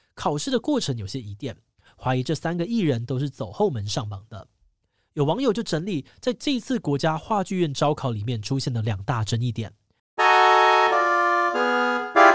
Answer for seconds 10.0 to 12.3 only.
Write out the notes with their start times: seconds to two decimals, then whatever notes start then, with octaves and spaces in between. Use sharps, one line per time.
10.19 F#4 A4 D#5 G#5 A#5
10.91 F4 D5
11.54 B3 G#4 F6
12.16 E4 F4 G4 G#4 D5 F5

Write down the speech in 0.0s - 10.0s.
考试的过程有些疑点，怀疑这三个艺人都是走后门上榜的。有网友就整理在这次国家话剧院招考里面出现的两大争议点：